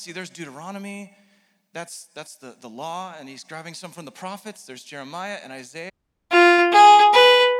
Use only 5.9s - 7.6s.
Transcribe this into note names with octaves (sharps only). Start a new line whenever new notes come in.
F4
G#4
B4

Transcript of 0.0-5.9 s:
See, there's Deuteronomy. That's, that's the, the law. And he's grabbing some from the prophets. There's Jeremiah and Isaiah.